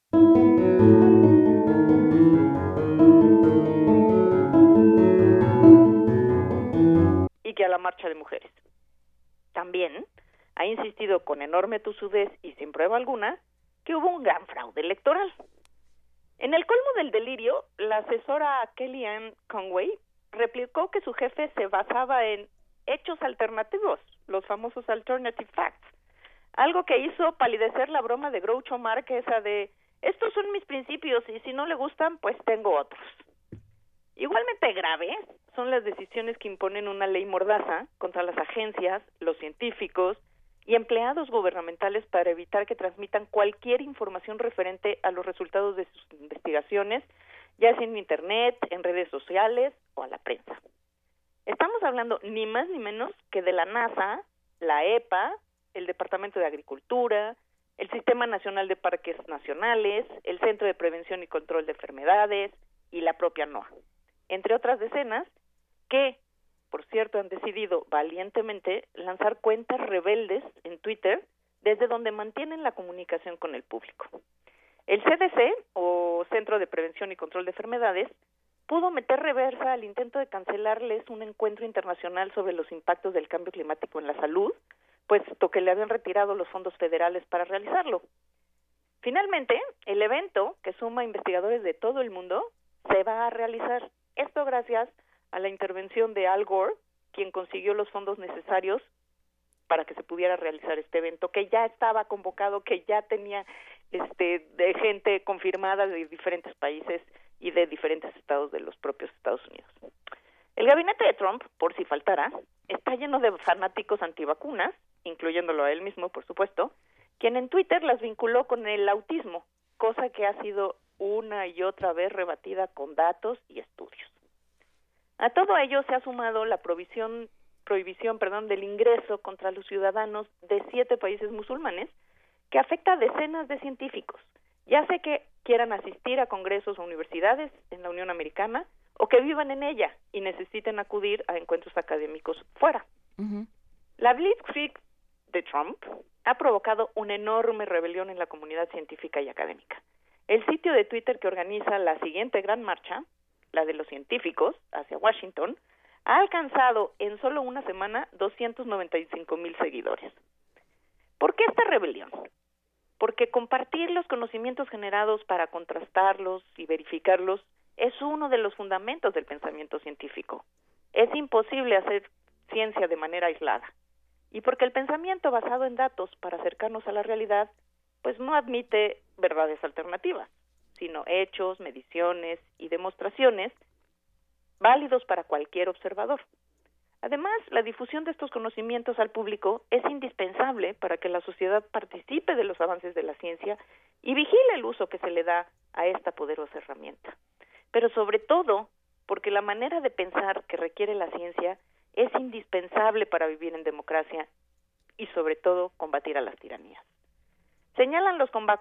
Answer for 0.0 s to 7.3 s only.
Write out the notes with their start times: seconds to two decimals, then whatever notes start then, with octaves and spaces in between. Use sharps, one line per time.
0.13 E4
0.35 B3
0.58 F#3
0.79 A2
1.02 F#4
1.23 D#4
1.46 A3
1.67 D#3
1.89 B3
2.11 E3
2.33 C#3
2.55 F#2
2.77 D#3
2.99 E4
3.21 A3
3.43 D#3
3.65 D#4
3.87 A3
4.09 F#3
4.31 C#3
4.53 E4
4.75 A3
4.97 F#3
5.19 A2
5.41 B2
5.63 E4
5.85 A3
6.07 B2
6.29 F#2
6.51 B3
6.73 E3
6.95 F#2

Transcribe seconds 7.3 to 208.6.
y que a la marcha de mujeres. También ha insistido con enorme tusudez y sin prueba alguna que hubo un gran fraude electoral. En el colmo del delirio, la asesora Kellyanne Conway replicó que su jefe se basaba en hechos alternativos, los famosos alternative facts, algo que hizo palidecer la broma de Groucho Marx esa de estos son mis principios y si no le gustan, pues tengo otros. Igualmente graves son las decisiones que imponen una ley mordaza contra las agencias, los científicos y empleados gubernamentales para evitar que transmitan cualquier información referente a los resultados de sus investigaciones, ya sea en Internet, en redes sociales o a la prensa. Estamos hablando ni más ni menos que de la NASA, la EPA, el Departamento de Agricultura, el Sistema Nacional de Parques Nacionales, el Centro de Prevención y Control de Enfermedades y la propia NOAA entre otras decenas, que, por cierto, han decidido valientemente lanzar cuentas rebeldes en Twitter desde donde mantienen la comunicación con el público. El CDC, o Centro de Prevención y Control de Enfermedades, pudo meter reversa al intento de cancelarles un encuentro internacional sobre los impactos del cambio climático en la salud, puesto que le habían retirado los fondos federales para realizarlo. Finalmente, el evento, que suma investigadores de todo el mundo, se va a realizar esto gracias a la intervención de Al Gore, quien consiguió los fondos necesarios para que se pudiera realizar este evento, que ya estaba convocado, que ya tenía este de gente confirmada de diferentes países y de diferentes estados de los propios Estados Unidos. El gabinete de Trump, por si faltara, está lleno de fanáticos antivacunas, incluyéndolo a él mismo, por supuesto, quien en Twitter las vinculó con el autismo, cosa que ha sido una y otra vez rebatida con datos y estudios. A todo ello se ha sumado la provisión, prohibición perdón, del ingreso contra los ciudadanos de siete países musulmanes que afecta a decenas de científicos, ya sea que quieran asistir a congresos o universidades en la Unión Americana o que vivan en ella y necesiten acudir a encuentros académicos fuera. La Blitzkrieg de Trump ha provocado una enorme rebelión en la comunidad científica y académica. El sitio de Twitter que organiza la siguiente gran marcha, la de los científicos, hacia Washington, ha alcanzado en solo una semana 295 mil seguidores. ¿Por qué esta rebelión? porque compartir los conocimientos generados para contrastarlos y verificarlos es uno de los fundamentos del pensamiento científico. Es imposible hacer ciencia de manera aislada. Y porque el pensamiento basado en datos para acercarnos a la realidad, pues no admite verdades alternativas, sino hechos, mediciones y demostraciones válidos para cualquier observador. Además, la difusión de estos conocimientos al público es indispensable para que la sociedad participe de los avances de la ciencia y vigile el uso que se le da a esta poderosa herramienta. Pero sobre todo, porque la manera de pensar que requiere la ciencia es indispensable para vivir en democracia y sobre todo combatir a las tiranías. Señalan los,